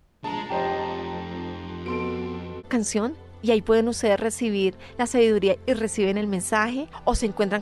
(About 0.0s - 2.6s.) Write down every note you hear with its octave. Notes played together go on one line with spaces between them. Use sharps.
A#1 G#3 A5 A#5
F1 F2 G4 C5 D#5
B2 A4 C6 D7